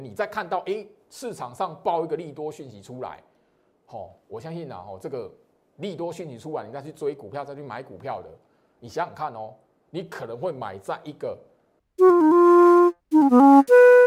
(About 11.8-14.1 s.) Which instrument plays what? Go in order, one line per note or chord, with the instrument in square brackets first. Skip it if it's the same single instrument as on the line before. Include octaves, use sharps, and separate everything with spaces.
[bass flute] F#4
F4
D#4
F4
D#4
C#4
B3
C#4
B4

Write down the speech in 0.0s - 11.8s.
你再看到哎，市场上报一个利多讯息出来，好，我相信啊，哦，这个利多讯息出来，你再去追股票，再去买股票的，你想想看哦，你可能会买在一个